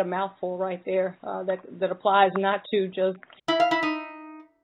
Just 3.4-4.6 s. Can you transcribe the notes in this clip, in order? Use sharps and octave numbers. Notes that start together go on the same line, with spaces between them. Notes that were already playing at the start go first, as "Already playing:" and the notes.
E4
F5
E4
D#4